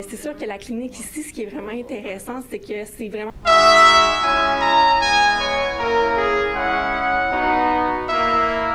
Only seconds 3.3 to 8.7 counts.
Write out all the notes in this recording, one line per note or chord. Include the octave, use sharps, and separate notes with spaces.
G#3 D#4 F#4 E5
G#3 C#4 E4 G#5
A#5
G#3 B3 E4 G#5
C#5
A#3 C#4 E4 A#4
G#4
G#3 C#4 E4 F#5
B3 D#4 F#4
A#3 E4 E5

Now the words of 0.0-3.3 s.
C'est sûr que la clinique ici, ce qui est vraiment intéressant, c'est que c'est vraiment